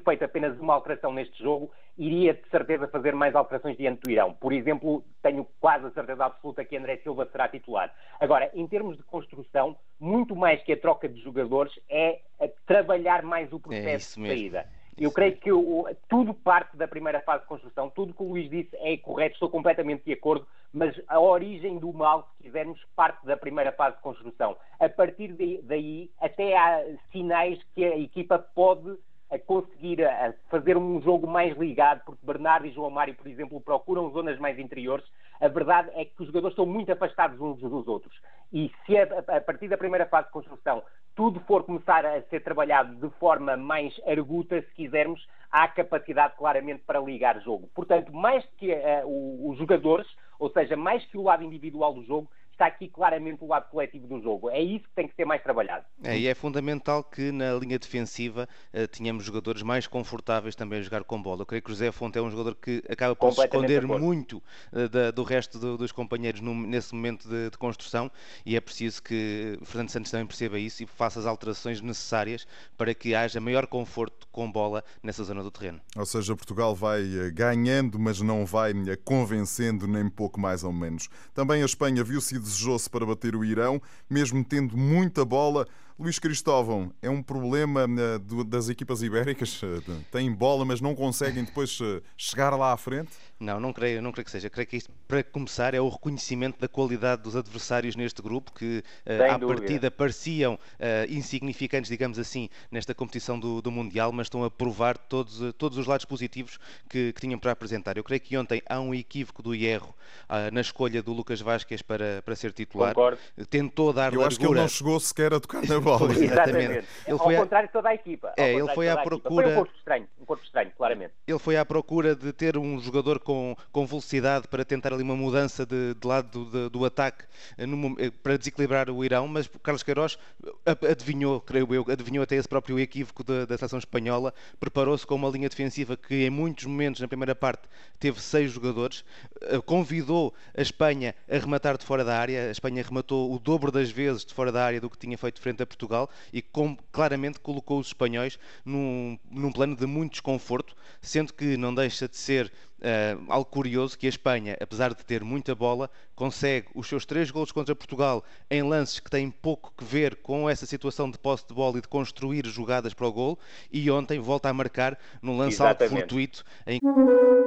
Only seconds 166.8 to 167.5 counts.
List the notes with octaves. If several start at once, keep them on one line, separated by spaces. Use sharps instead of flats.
C#4
C4
B4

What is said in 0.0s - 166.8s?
feito apenas uma alteração neste jogo, iria de certeza fazer mais alterações diante do Irão. Por exemplo, tenho quase a certeza absoluta que André Silva será titular. Agora, em termos de construção, muito mais que a troca de jogadores, é trabalhar mais o é processo é de saída. Eu creio que o, tudo parte da primeira fase de construção, tudo que o Luís disse é correto, estou completamente de acordo, mas a origem do mal, se quisermos, parte da primeira fase de construção. A partir daí, até há sinais que a equipa pode a conseguir a fazer um jogo mais ligado, porque Bernardo e João Mário, por exemplo, procuram zonas mais interiores. A verdade é que os jogadores estão muito afastados uns dos outros. E se a, a partir da primeira fase de construção tudo for começar a ser trabalhado de forma mais arguta, se quisermos, há capacidade claramente para ligar jogo. Portanto, mais que uh, os jogadores, ou seja, mais que o lado individual do jogo, está aqui claramente o lado coletivo do jogo. É isso que tem que ser mais trabalhado. É, e é fundamental que na linha defensiva uh, tenhamos jogadores mais confortáveis também a jogar com bola. Eu creio que o José Fonte é um jogador que acaba por se esconder muito uh, da, do resto do, dos companheiros no, nesse momento de, de, construção e é preciso que Fernando Santos também perceba isso e faça as alterações necessárias para que haja maior conforto com bola nessa zona do terreno. Ou seja, Portugal vai eh, ganhando, mas não vai convencendo nem pouco mais ou menos. Também a Espanha viu-se desejou-se para bater o Irão, mesmo tendo muita bola. Luís Cristóvão, é um problema uh, das equipas ibéricas? Uh, têm bola, mas não conseguem depois uh, chegar lá à frente? Não, não creio, não creio que seja. Creio que isto, para começar, é o reconhecimento da qualidade dos adversários neste grupo, que à dúvida. partida pareciam insignificantes, digamos assim, nesta competição do, do, Mundial, mas estão a provar todos, todos os lados positivos que, que, tinham para apresentar. Eu creio que ontem há um equívoco do Hierro na escolha do Lucas Vasquez para, para ser titular. Concordo. Tentou dar Eu largura. acho que ele não chegou sequer a tocar na bola. Exatamente. Ele foi Ao a... contrário de toda a equipa. É, ele foi à procura. Foi um corpo estranho, um corpo estranho, claramente. Ele foi à procura de ter um jogador com, com velocidade para tentar ali uma mudança de, de lado do, do ataque eh, no, eh, para desequilibrar o Irão, mas Carlos Queiroz eh, adivinhou, creio eu, adivinhou até esse próprio equívoco da, da seleção espanhola, preparou-se com uma linha defensiva que em muitos momentos na primeira parte teve seis jogadores, convidou a Espanha a rematar de fora da área, a Espanha rematou o dobro das vezes de fora da área do que tinha feito frente a Portugal e com, claramente colocou os espanhóis num, num plano de muito desconforto, sendo que não deixa de ser uh, algo curioso que a Espanha, apesar de ter muita bola, consegue os seus três golos contra Portugal em lances que têm pouco que ver com essa situação de posse de bola e de construir jogadas para o gol e ontem volta a marcar num lance alto fortuito em